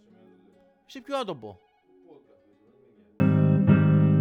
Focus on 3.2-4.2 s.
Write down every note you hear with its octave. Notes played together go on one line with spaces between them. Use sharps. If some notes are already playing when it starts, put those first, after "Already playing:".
Already playing: G#2 D#3 G3 C4
G#2 D#3 G3 C4